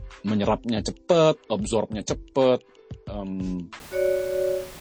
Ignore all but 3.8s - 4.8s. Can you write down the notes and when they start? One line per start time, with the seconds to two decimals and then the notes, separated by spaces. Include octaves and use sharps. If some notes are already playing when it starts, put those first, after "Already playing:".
3.92 F#4 C#5 D5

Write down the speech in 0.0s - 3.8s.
menyerapnya cepet, absorbnya cepet, um,